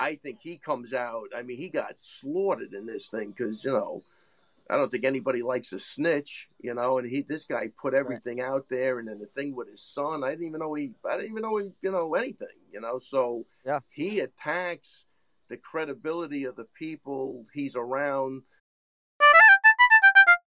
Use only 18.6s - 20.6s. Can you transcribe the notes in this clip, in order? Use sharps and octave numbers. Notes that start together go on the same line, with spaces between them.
D5
E5
A5
G5
A5
B5
A5
G5
G5
F5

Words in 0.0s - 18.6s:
I think he comes out. I mean, he got slaughtered in this thing because you know I don't think anybody likes a snitch, you know. And he, this guy, put everything out there, and then the thing with his son, I didn't even know he, I didn't even know he, you know, anything, you know. So Yeah. he attacks the credibility of the people he's around,